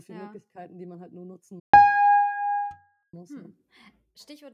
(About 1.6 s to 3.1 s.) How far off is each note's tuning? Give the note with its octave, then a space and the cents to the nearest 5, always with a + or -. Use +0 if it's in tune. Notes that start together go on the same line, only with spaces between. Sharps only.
G#5 -30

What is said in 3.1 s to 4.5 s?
muss. Hm. Ne? Stichwort